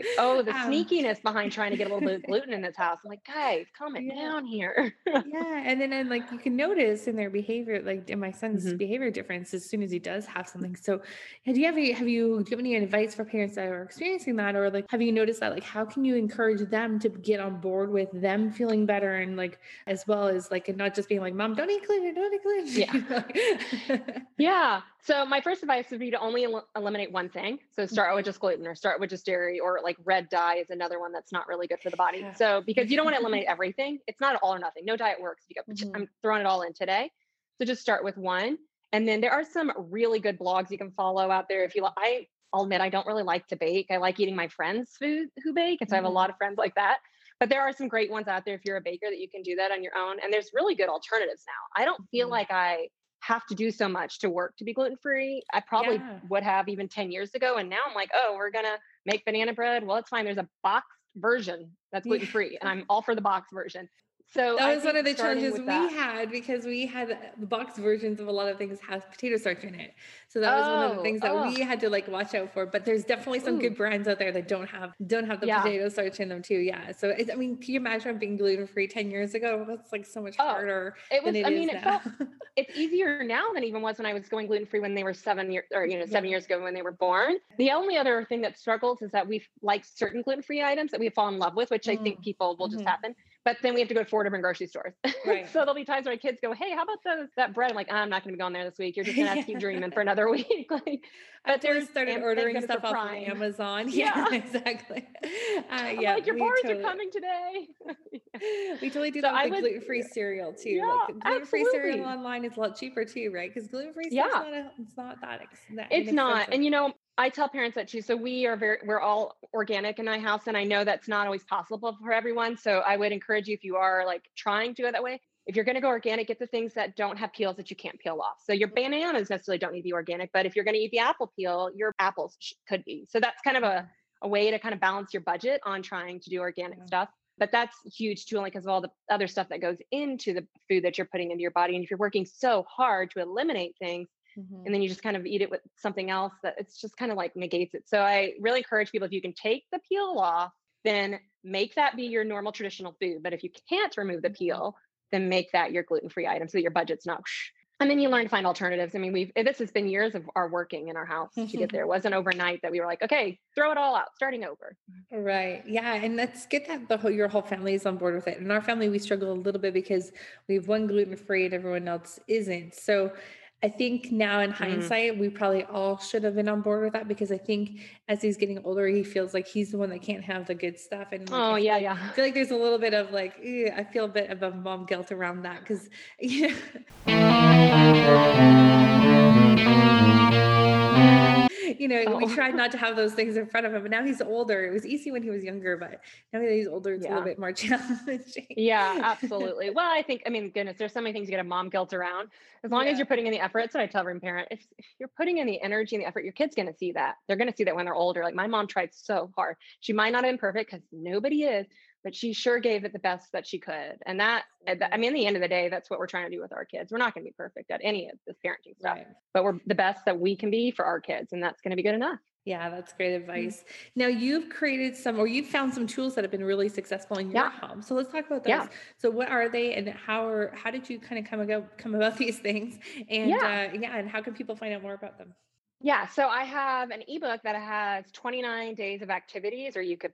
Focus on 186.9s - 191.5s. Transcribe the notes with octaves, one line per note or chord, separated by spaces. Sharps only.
E3 A3
A#3
E3
B3
D#3 A#3
A#3
D3
A3
C3
D3
B2
A3
B2 A#3
A2
A#2 A#3
C3 B3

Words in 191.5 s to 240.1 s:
you know oh. we tried not to have those things in front of him, but now he's older. It was easy when he was younger, but now that he's older, it's yeah. a little bit more challenging. Yeah, absolutely. well, I think I mean, goodness, there's so many things you get a mom guilt around. As long yeah. as you're putting in the effort, that's what I tell every parent. If, if you're putting in the energy and the effort, your kid's going to see that. They're going to see that when they're older. Like my mom tried so hard. She might not have been perfect because nobody is, but she sure gave it the best that she could. And that, I mean, at the end of the day, that's what we're trying to do with our kids. We're not going to be perfect at any of this parenting stuff, right. but we're the best that we can be for our kids. And that's going to be good enough. Yeah, that's great advice. Mm-hmm. Now you've created some, or you've found some tools that have been really successful in your yeah. home. So let's talk about those. Yeah. So what are they, and how are how did you kind of come about come about these things? And yeah. Uh, yeah, and how can people find out more about them? Yeah, so I have an ebook that has 29 days of activities, or you could